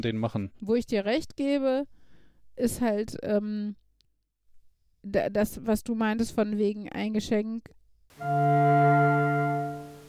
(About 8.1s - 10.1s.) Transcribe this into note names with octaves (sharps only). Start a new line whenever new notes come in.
D3 F5